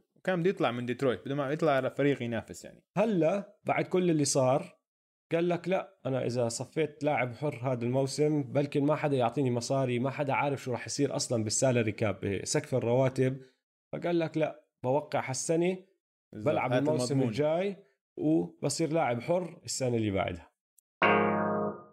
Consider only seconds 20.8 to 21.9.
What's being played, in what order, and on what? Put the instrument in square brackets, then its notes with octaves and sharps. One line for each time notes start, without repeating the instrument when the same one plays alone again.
[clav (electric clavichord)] G#1 G#2 D#3 F3 G#3 C#5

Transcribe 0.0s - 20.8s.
وكان بده يطلع من ديترويت بده ما يطلع على فريق ينافس يعني. هلأ بعد كل اللي صار قال لك لا أنا إذا صفيت لاعب حر هذا الموسم بلكن ما حدا يعطيني مصاري ما حدا عارف شو راح يصير أصلا بال salary cap سقف الرواتب. فقال لك لا بوقع هالسنة بلعب الموسم المضمون. الجاي وبصير لاعب حر السنة اللي بعدها.